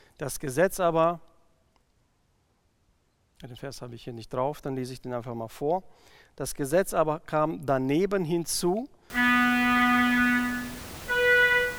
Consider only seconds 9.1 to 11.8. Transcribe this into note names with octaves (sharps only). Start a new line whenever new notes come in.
B3
B4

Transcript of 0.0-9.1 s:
das Gesetz aber Den Vers habe ich hier nicht drauf, dann lese ich den einfach mal vor. Das Gesetz aber kam daneben hinzu,